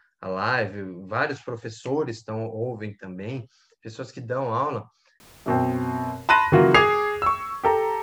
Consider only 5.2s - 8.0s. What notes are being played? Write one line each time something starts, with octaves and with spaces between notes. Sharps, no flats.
F#2 B2 C4
A5 B5 C6 F#6 A#6 D#7
C#3 E3 F#3 A#3 F4 F#4
G#4 D6 G#6 C7 F7
C#6 E6
G4 A4 A#5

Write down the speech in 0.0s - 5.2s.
a live, vários professores estão, ouvem também, pessoas que dão aula,